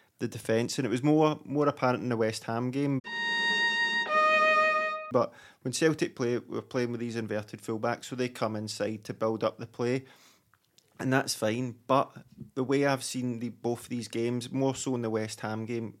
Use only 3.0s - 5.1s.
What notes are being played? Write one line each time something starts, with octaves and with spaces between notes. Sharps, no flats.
A#5
D#5